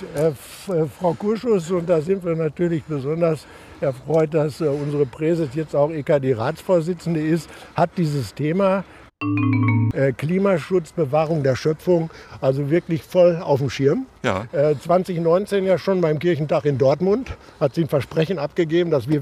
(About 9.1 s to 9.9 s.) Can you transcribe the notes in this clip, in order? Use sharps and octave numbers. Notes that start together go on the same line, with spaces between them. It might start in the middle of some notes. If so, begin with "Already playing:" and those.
A2 D4
C4
A2
B3
A2
A#3